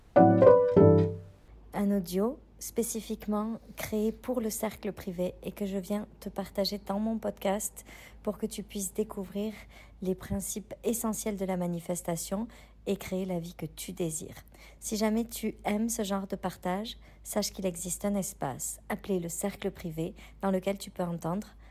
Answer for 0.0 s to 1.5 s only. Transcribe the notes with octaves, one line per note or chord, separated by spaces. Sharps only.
A2 F#3 C4 E4 D5 F#5
C5
B4 D5
G2 E3 G3 A4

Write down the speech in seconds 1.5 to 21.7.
un audio spécifiquement créé pour le cercle privé et que je viens te partager dans mon podcast pour que tu puisses découvrir les principes essentiels de la manifestation et créer la vie que tu désires. Si jamais tu aimes ce genre de partage, sache qu'il existe un espace appelé le cercle privé dans lequel tu peux entendre